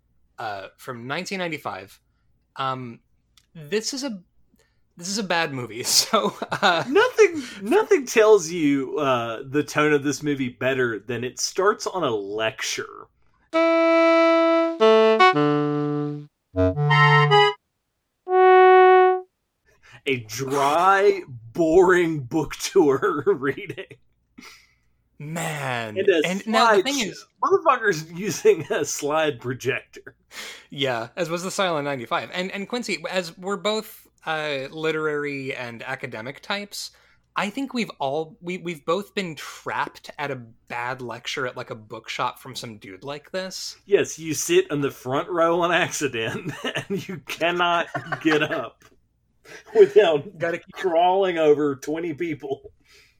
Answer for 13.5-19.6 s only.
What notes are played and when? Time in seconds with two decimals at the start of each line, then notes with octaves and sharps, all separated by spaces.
13.55 E4
14.81 A3
15.20 F#4
15.35 D3
16.56 F#2
16.74 D3
16.90 A4 A#5 C6
17.31 G#4 B5
18.29 F#4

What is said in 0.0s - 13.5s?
uh, from 1995. Um, this is a this is a bad movie. So uh, Nothing, nothing tells you uh, the tone of this movie better than it starts on a lecture,